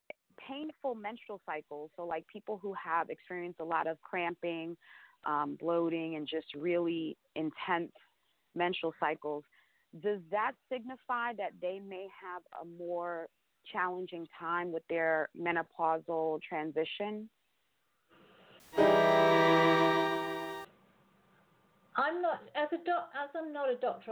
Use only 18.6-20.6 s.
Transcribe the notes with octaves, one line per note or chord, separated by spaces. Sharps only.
E3 G3 D#4 E4 G4 G#4 A#5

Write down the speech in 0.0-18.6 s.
painful menstrual cycles. So, like people who have experienced a lot of cramping, um, bloating, and just really intense menstrual cycles, does that signify that they may have a more challenging time with their menopausal transition?